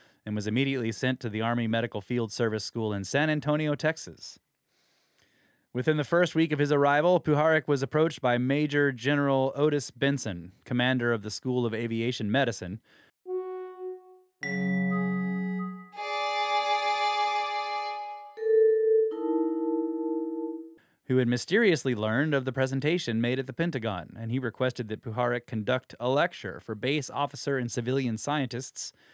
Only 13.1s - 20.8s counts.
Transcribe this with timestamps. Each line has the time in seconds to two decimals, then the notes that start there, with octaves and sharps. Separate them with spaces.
13.28 F#4
14.43 C#3 F#3 B6
14.91 G#4
15.96 G#4 D5
18.37 A4 A#4
19.11 D#4 E4 A#4 A5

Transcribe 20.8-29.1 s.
who had mysteriously learned of the presentation made at the Pentagon, and he requested that Puharich conduct a lecture for base officer and civilian scientists